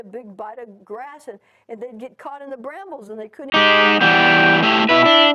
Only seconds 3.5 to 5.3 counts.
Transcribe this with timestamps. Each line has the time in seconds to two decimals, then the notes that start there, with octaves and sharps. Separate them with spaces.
3.54 G#3 D#4 G4
4.01 E3 G3 B3 G5
4.63 A3 E4 G4
4.89 B2 E4 B4
5.05 D4